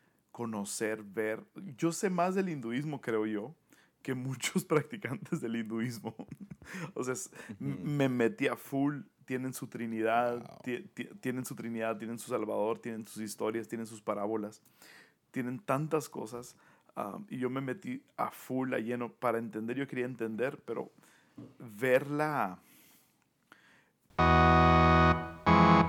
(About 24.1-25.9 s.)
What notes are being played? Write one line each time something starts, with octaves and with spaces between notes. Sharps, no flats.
E2 F#4 D#5
F2 E3 G#3 C#6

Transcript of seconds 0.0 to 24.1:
conocer, ver. Yo sé más del hinduismo, creo yo, que muchos practicantes del hinduismo. o sea, me metí a full. Tienen su Trinidad, tienen su Trinidad, tienen su Salvador, tienen sus historias, tienen sus parábolas, tienen tantas cosas. Um, y yo me metí a full, a lleno, para entender. Yo quería entender, pero ver la,